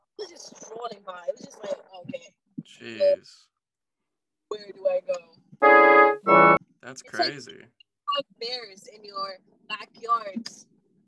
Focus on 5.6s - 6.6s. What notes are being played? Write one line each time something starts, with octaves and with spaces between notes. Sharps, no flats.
D3 C#4 E4 G#4
C#2 A2 E3 G3 C#6 E6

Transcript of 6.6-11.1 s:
that's It's like- crazy. Have bears in your backyards.